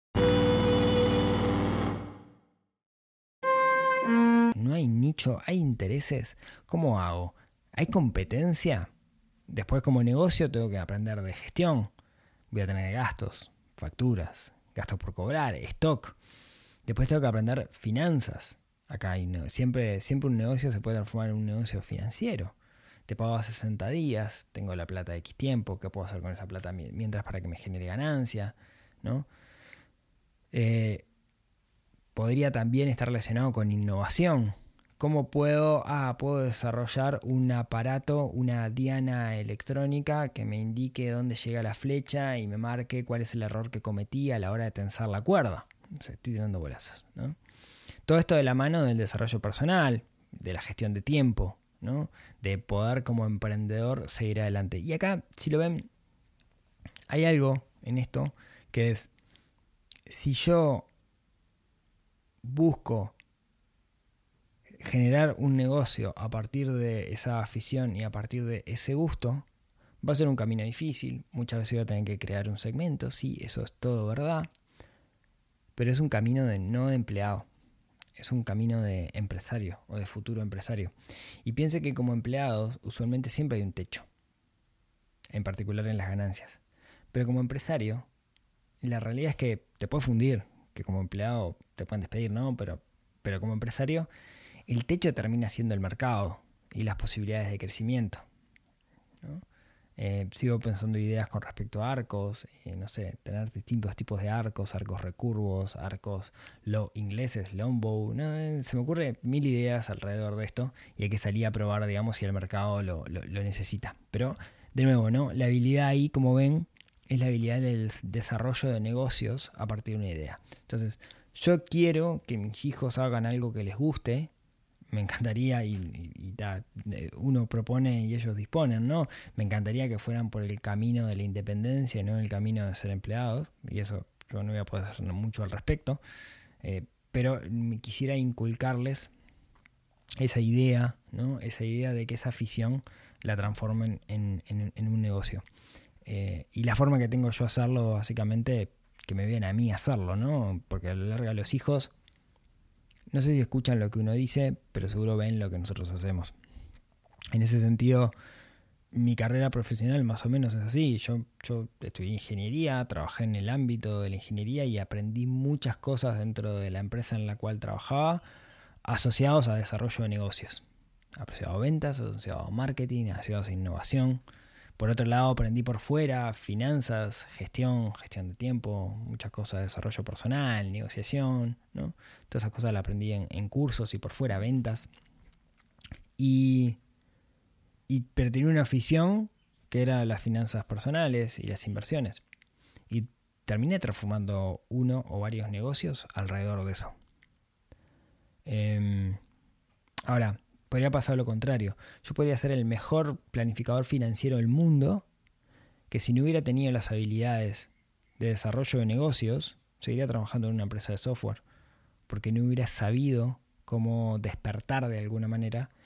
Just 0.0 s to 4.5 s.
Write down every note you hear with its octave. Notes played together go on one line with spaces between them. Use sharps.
A#1 G2 B4
C5
A#3